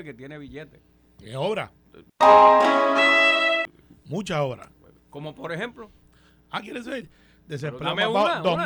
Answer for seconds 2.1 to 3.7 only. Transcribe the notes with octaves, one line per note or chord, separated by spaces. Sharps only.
C4 G#4 D#5 G#5 A#5 C6
C#4 E4 F#4 C#5
E5